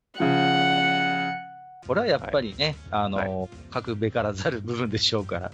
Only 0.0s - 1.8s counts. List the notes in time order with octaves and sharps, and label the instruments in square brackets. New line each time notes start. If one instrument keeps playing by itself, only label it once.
[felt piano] C#3 F3 [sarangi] F#5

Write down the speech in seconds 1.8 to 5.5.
これはやっぱりね、あの、各べからざる部分でしょうから。